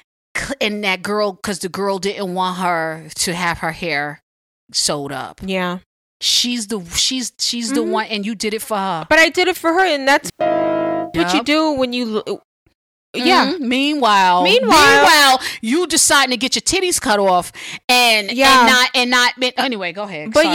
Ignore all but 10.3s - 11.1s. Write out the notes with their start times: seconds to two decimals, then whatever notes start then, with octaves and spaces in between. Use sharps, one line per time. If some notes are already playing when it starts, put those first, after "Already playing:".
10.41 G#1 E4 D#5 F5